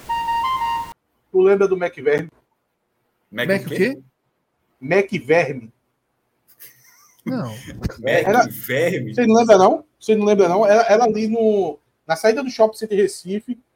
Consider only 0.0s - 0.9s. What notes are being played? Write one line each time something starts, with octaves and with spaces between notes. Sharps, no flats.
A#5
A#5
C6
A#5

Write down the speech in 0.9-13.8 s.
Tu lembra do McVerme? Mac, Mac o quê? McVerme. Não. Era... Verme. Você não lembra, não? Você não lembra, não? Era, era ali no, na saída do Shopping Center Recife,